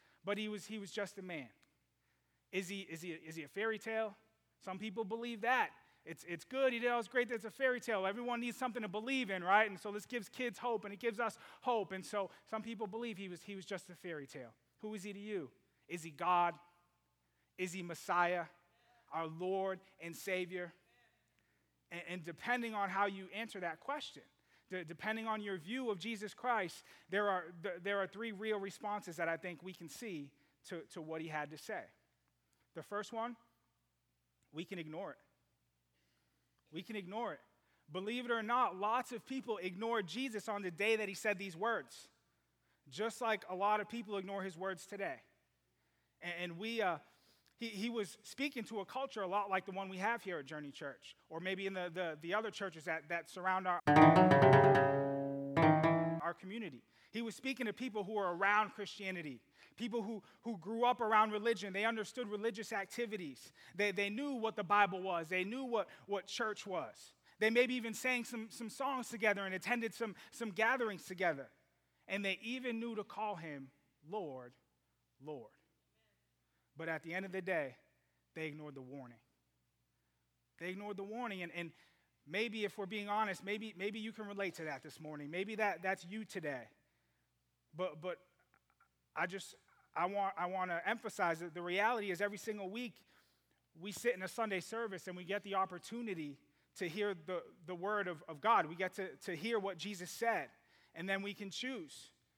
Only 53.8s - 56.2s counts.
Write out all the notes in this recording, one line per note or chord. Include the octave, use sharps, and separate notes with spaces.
D3
D#3
E3
F#3
C#3
C3
C#3
C3
C#3
E3
D#3
E3